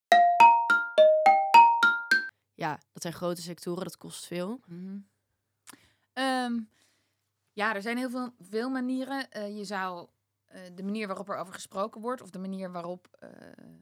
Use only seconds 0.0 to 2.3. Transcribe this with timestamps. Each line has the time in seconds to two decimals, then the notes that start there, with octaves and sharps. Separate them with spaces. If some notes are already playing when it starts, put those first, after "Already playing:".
0.12 F5
0.40 A#5
0.70 F6
0.98 D#5
1.26 G5
1.54 A#5
1.83 F6
2.11 G6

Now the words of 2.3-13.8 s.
ja, dat zijn grote sectoren, dat kost veel. Mhm. Ehm, ja, er zijn heel veel, veel manieren. Eh, je zou eh, de manier waarop er over gesproken wordt, of de manier waarop eh,